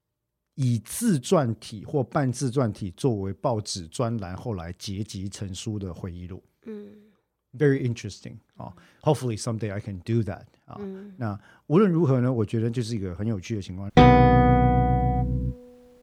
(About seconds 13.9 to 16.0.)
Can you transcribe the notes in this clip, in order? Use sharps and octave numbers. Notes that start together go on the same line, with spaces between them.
B1 C3 D#3 B3